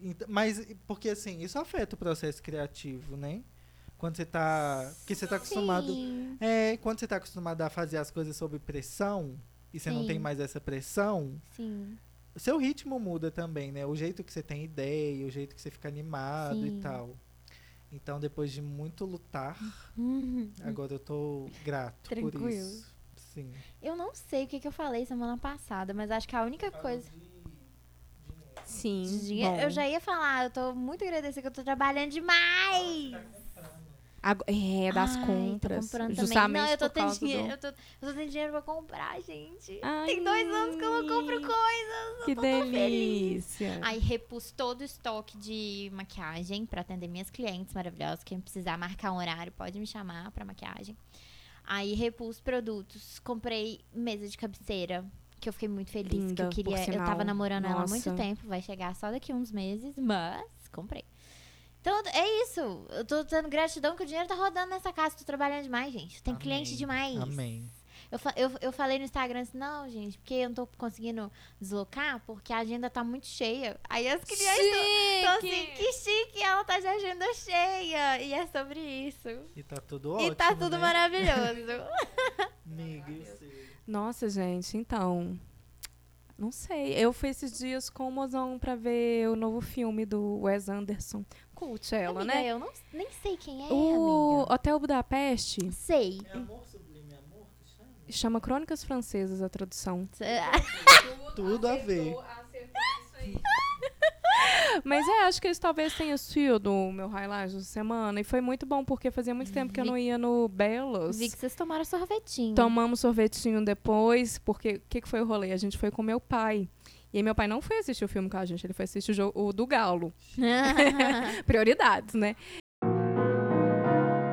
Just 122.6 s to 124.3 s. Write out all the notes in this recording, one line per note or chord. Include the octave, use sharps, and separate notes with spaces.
A#2 F3 A#3 F#4
A#2 G#3 B3
A#2 F3 G#3 B3 D#4
C#3 G#3 B3 D#4 F4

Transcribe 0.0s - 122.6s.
Ent- Mas, porque assim, isso afeta o processo criativo, né? Quando você tá. Porque você tá acostumado. Sim. É, quando você tá acostumado a fazer as coisas sob pressão, e você não Sim. tem mais essa pressão, Sim. o seu ritmo muda também, né? O jeito que você tem ideia, o jeito que você fica animado Sim. e tal. Então, depois de muito lutar, Uhum. agora eu tô grato por Tranquilo. isso. Sim. Eu não sei o que, que eu falei semana passada, mas acho que a única coisa. Sim. bom. Eu já ia falar, eu tô muito agradecida que eu tô trabalhando demais. É, das Ai, compras. justamente também. Não, eu tô tendo causa do- dinheiro. Eu, tô, eu tô tendo dinheiro pra comprar, gente. Ai, Tem dois anos que eu não compro coisas. Que eu tô tão feliz. delícia. Aí repus todo o estoque de maquiagem pra atender minhas clientes maravilhosas. Quem precisar marcar um horário pode me chamar pra maquiagem. Aí repus produtos. Comprei mesa de cabeceira. Que eu fiquei muito feliz. que Linda, eu por queria. Eu tava namorando ela há muito Nossa. tempo. Vai chegar só daqui uns meses. Mas comprei. Então é isso. Eu tô tendo gratidão que o dinheiro tá rodando nessa casa. Tô trabalhando demais, gente. Tem Amém. cliente demais. Amém. Eu, eu, eu falei no Instagram assim, não, gente, porque eu não tô conseguindo deslocar, porque a agenda tá muito cheia. Aí as crianças estão assim, que chique, ela tá de agenda cheia. E é sobre isso. E tá tudo ótimo. e tá tudo né? maravilhoso. Amiga, eu sei. Nossa, gente, então. Não sei. Eu fui esses dias com o mozão pra ver o novo filme do Wes Anderson. Cult ela, amiga, né? eu não, nem sei quem é, o amiga. Hotel Budapeste Sei. É amor sublime, amor que chama? chama Crônicas Francesas a tradução. Tudo a ver. Mas é, acho que isso talvez tenha sido o meu highlight da semana. E foi muito bom, porque fazia muito tempo que eu não ia no Belos. Vi que vocês tomaram sorvetinho. Tomamos sorvetinho depois, porque o que, que foi o rolê? A gente foi com meu pai. E aí meu pai não foi assistir o filme com a gente, ele foi assistir o, jogo, o do Galo. Prioridades, né?